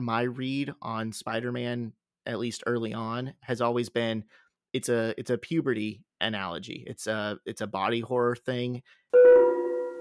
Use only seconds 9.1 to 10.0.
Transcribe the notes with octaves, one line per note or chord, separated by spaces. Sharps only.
B4
F4
F4